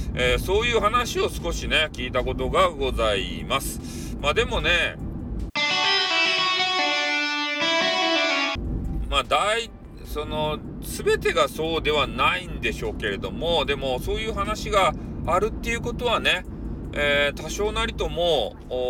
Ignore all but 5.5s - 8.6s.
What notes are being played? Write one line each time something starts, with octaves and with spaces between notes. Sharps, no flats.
D4
F#4
G4
F#4
E4
F#4
F#4
F#4
D4
E4
F#4
E4
D4
C#4